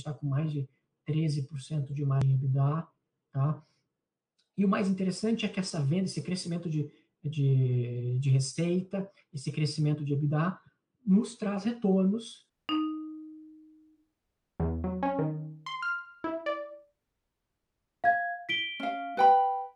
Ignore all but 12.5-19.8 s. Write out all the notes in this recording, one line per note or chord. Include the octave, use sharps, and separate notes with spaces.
D#4
E2
F#3
C#4
D#3
C6
F6
E4
D5
F5 G#6
B6 D7 G7
C#4 F5
B4 G5 B5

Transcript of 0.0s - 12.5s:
está com mais de 13% de margem EBITDA. Tá? E o mais interessante é que essa venda, esse crescimento de de, de receita, esse crescimento de EBITDA, nos traz retornos,